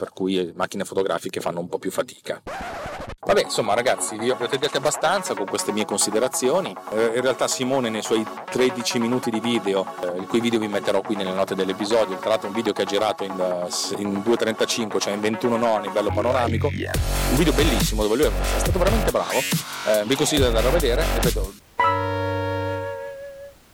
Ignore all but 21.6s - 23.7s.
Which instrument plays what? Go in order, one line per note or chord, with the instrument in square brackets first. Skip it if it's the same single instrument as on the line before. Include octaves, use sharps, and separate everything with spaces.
[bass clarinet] G2 [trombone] A#4 [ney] C#5 [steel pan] B5 E6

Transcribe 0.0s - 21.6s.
per cui macchine fotografiche fanno un po' più fatica. Vabbè, insomma, ragazzi, vi ho proteggete abbastanza con queste mie considerazioni. Eh, in realtà, Simone, nei suoi 13 minuti di video, eh, il cui video vi metterò qui nelle note dell'episodio, tra l'altro, un video che ha girato in, uh, in 2.35, cioè in 21 noni, bello panoramico. Un video bellissimo dove lui è stato veramente bravo. Eh, vi consiglio di andare a vedere. Ripeto,